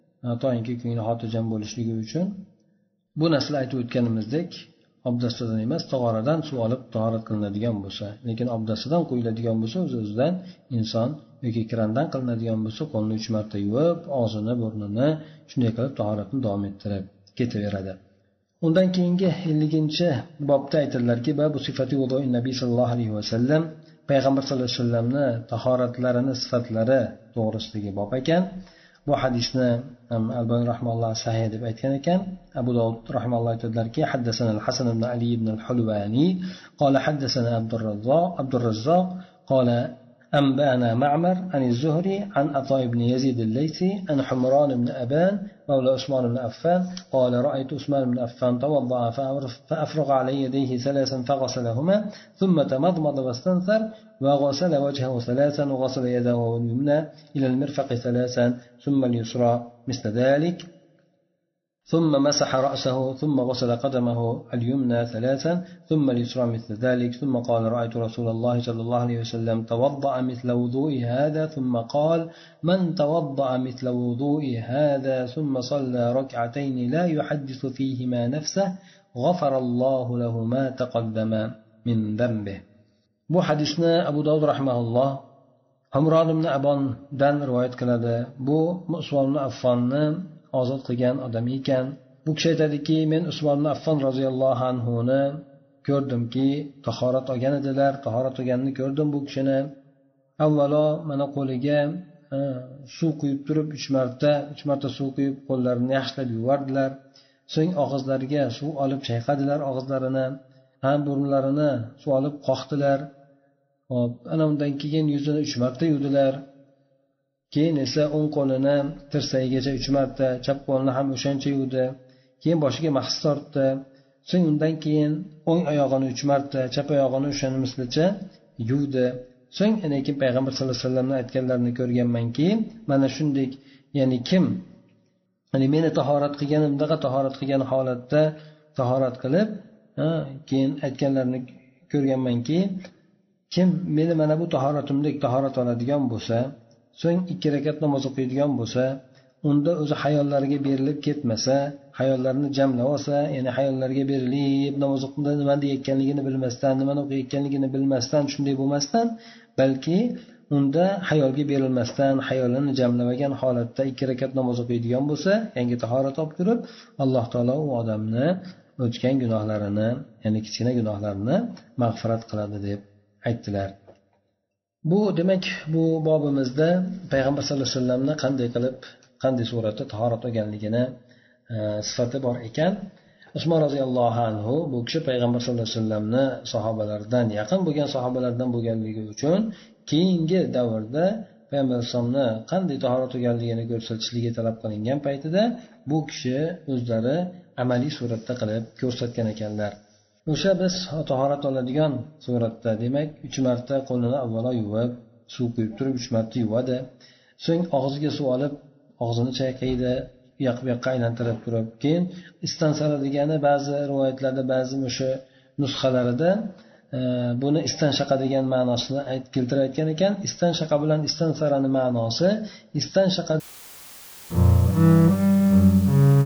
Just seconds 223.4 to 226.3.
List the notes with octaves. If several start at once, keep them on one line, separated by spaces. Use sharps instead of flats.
F2 A#2
G2 E3
G3
F#2
C#3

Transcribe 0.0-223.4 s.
Toinki ko'ngli xotirjam bo'lishligi uchun bu narsani aytib o'tganimizdek obdastadan emas tog'oradan suv olib tahorat qilinadigan bo'lsa lekin obdastadan quyiladigan bo'lsa o'z o'zidan inson yoki krandan qilinadigan bo'lsa qo'lni uch marta yuvib og'zini burnini shunday qilib tahoratni davom ettirib ketaveradi. undan keyingi elliginchi bobda aytadilarki babu sifati nabiy sallallohu alayhi vasallam payg'ambar sallallohu alayhi vasallamni tahoratlarini sifatlari to'g'risidagi bob ekan bu hadisni albani rahmalloh sahih deb aytgan ekan abu dovud rahmalloh aytadilarki haddasana al hasan ibn ali ibn al hulvani قال حدثنا عبد الرزاق عبد الرزاق قال أنبأنا معمر عن الزهري عن عطاء بن يزيد الليثي عن حمران بن أبان مولى عثمان بن عفان. قال رأيت عثمان بن عفان توضأ فأفرغ على يديه ثلاثا فغسلهما ثم تمضمض واستنثر وغسل وجهه ثلاثا وغسل يده اليمنى إلى المرفق ثلاثا ثم اليسرى. مثل ذلك ثم مسح رأسه ثم غسل قدمه اليمنى ثلاثا ثم اليسرى مثل ذلك ثم قال رأيت رسول الله صلى الله عليه وسلم توضأ مثل وضوء هذا ثم قال من توضأ مثل وضوء هذا ثم صلى ركعتين لا يحدث فيهما نفسه غفر الله له ما تقدم من ذنبه. Bu hadisni abu dovud rahmaulloh hamron ibn abondan rivoyat qiladi. Usmon ibn affonni ozod qilgan odam ekan. Bu kishi aytadiki men usmon affon roziyallohu anhuni ko'rdimki tahorat olgan edilar. Tahorat olganini ko'rdim bu kishini. Avvalo mana qo'liga suv quyib turib uch marta uch marta suv quyib qo'llarini yaxshilab yuvardilar. So'ng og'izlariga suv olib chayqadilar og'izlarini. Ham burunlarini suv olib qoqdilar. Hop ana undan keyin yuzini uch marta yuvdilar. Keyin esa o'ng qo'lini tirsagigacha uch marta chap qo'lini ham o'shancha yuvdi. Keyin boshiga mahs tortdi. So'ng undan keyin o'ng oyog'ini uch marta chap oyog'ini o'shani mislicha yuvdi. So'ng ana keyin payg'ambar sallallohu alayhi vasallamni aytganlarini ko'rganmanki mana shunday ya'ni kim ya'ni meni tahorat qilganimdaqa tahorat qilgan holatda tahorat qilib keyin aytganlarini ko'rganmanki kim meni mana bu tahoratimdek tahorat oladigan bo'lsa so'ng ikki rakat namoz o'qiydigan bo'lsa unda o'zi hayollariga berilib ketmasa hayollarini jamlab olsa ya'ni hayollarga berilib namoz o'qida nima deyayotganligini bilmasdan nimani o'qiyotganligini bilmasdan shunday bo'lmasdan balki unda hayolga berilmasdan hayolini jamlamagan holatda ikki rakat namoz o'qiydigan bo'lsa yangi tahorat olib turib alloh taolo u odamni o'tgan gunohlarini ya'ni kichkina gunohlarini mag'firat qiladi deb aytdilar. Bu demak bu bobimizda payg'ambar sallallohu alayhi vasallamni qanday qilib qanday suratda tahorat olganligini e, sifati bor ekan. Usmon roziyallohu anhu bu kishi payg'ambar sallallohu alayhi vasallamni sahobalaridan yaqin bo'lgan sahobalardan bo'lganligi uchun keyingi davrda payg'ambar alayhisalomni qanday tahorat olganligini ko'rsatishligi talab qilingan paytida bu kishi o'zlari amaliy suratda qilib ko'rsatgan ekanlar. O'sha biz tahorat oladigan suratda demak uch marta qo'lini avvalo yuvib suv quyib turib uch marta yuvadi. So'ng og'ziga suv olib og'zini chayqaydi u yoq bu yoqqa aylantirib turib keyin istansara degani ba'zi rivoyatlarda ba'zi o'sha nusxalarida buni istanshaqa degan ma'nosini keltirayotgan ekan. Istanshaqa bilan istansarani ma'nosi istanshaqa